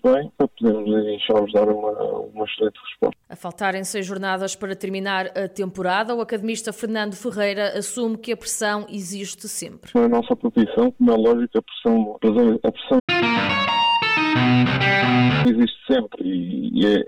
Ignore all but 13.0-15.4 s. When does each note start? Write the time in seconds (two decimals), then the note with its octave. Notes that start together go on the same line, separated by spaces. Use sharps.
13.09 F4
13.23 A#3
13.36 G2
13.50 C#5
13.69 A#5
14.02 A4
14.17 D#4
14.36 B2
14.66 C2
14.81 G3
15.02 B2
15.30 D2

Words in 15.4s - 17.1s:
existe sempre e, é,